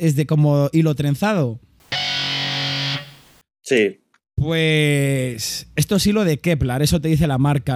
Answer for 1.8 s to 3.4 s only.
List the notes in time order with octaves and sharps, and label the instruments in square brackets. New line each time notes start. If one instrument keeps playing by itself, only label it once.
[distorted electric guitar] C#3 F#5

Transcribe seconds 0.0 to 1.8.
es de como hilo trenzado.